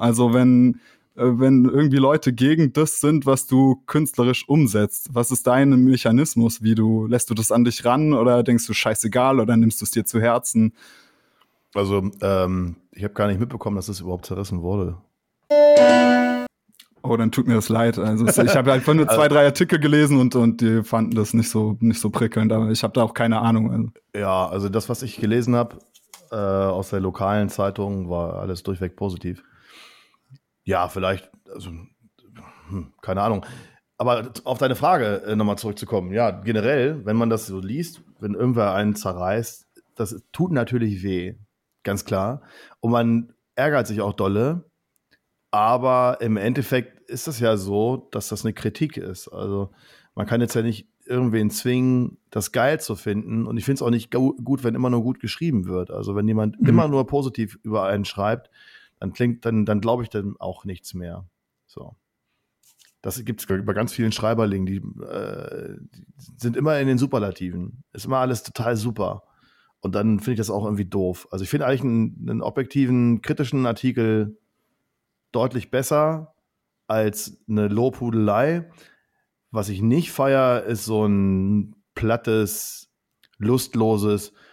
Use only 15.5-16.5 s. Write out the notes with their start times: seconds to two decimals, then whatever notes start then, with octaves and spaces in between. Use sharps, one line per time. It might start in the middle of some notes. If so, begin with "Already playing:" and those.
Already playing: D4
15.76 B3 D#4
15.89 E4